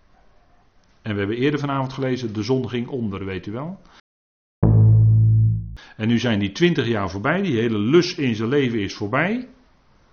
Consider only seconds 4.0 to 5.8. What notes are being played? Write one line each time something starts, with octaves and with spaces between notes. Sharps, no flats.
A1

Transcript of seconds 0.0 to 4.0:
En we hebben eerder vanavond gelezen, de zon ging onder, weet u wel.